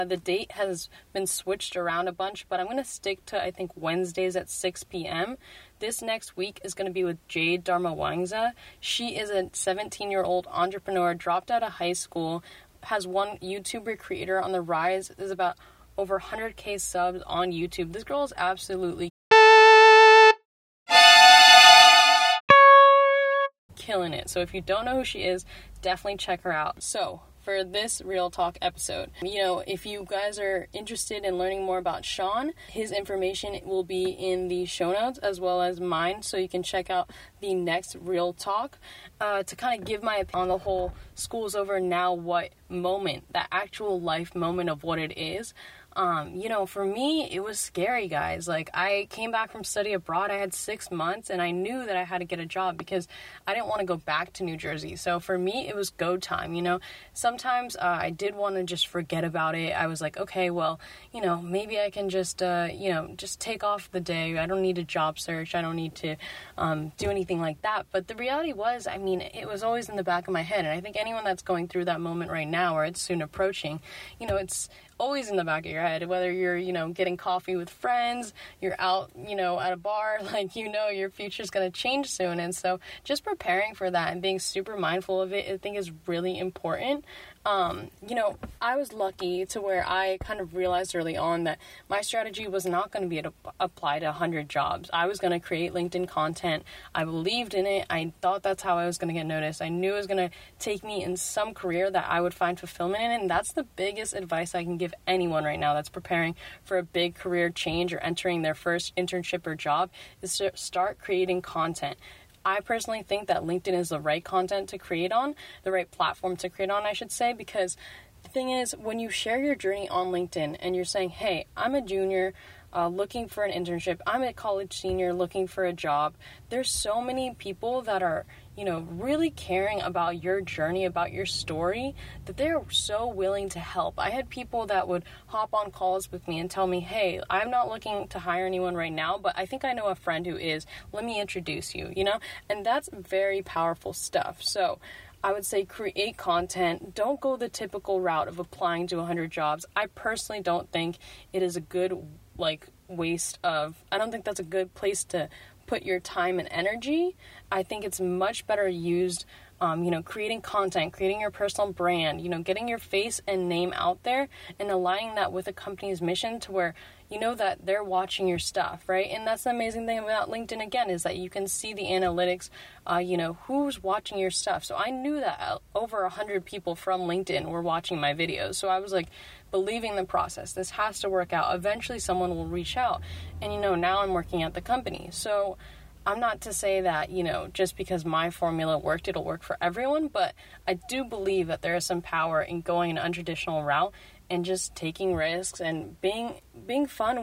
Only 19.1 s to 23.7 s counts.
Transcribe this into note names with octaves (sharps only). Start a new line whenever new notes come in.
A4
F5 F#5 A5 D#6 F#6
C#5